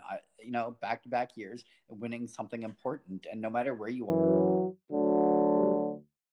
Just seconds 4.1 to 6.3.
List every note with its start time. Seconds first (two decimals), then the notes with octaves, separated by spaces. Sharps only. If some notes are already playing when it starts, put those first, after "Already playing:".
Already playing: F#2 E3
4.26 F#3
4.91 D2 D3 F#3
5.55 G3